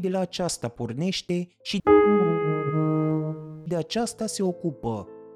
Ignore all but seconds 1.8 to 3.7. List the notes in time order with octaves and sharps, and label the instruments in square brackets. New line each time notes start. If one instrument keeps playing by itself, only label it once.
[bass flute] D#4 [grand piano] G#4
[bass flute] G#3
F#3
E3
D#3
C#3
D#3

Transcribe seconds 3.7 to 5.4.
de aceasta se ocupă.